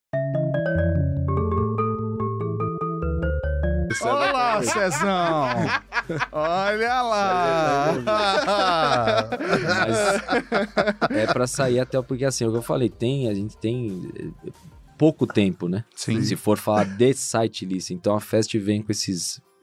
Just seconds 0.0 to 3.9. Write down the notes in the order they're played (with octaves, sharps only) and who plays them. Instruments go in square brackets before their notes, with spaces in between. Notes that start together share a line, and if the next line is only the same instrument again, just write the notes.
[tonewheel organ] C#3 [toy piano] E5
[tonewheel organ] E3 [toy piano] D#5
[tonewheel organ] E3 [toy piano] D5
[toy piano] C#5
[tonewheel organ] F2 [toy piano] D5
[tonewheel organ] C#3
F2
[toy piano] G4
[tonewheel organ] A3 [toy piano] G#4
[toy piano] G4
[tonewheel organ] A2 [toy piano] G#4
[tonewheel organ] A3 [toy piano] A4
[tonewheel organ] A2
[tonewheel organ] A2 [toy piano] G4
[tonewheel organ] E3 [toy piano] G#4
[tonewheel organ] E3 [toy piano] A4
[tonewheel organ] E3 [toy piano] A4
[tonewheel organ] D2 [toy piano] B4
[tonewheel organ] D2 [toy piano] C5
[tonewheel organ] D2 [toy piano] C#5
[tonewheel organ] F3 [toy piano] D5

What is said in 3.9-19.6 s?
César Olha tá. Cezão. Olha lá. Mas é pra sair até porque assim, é o que eu falei, tem, a gente tem eh, pouco tempo, né? Sim. Se for falar de site list, então a Fest vem com esses